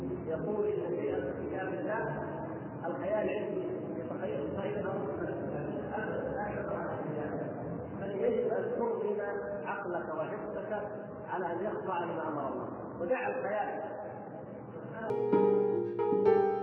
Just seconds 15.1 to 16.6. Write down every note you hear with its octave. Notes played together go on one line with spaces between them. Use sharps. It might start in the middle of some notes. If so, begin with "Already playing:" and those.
Already playing: B2 G#4 A#4
G3 G#4 A#4
A#2
G#4 A#4
G3
G4 A4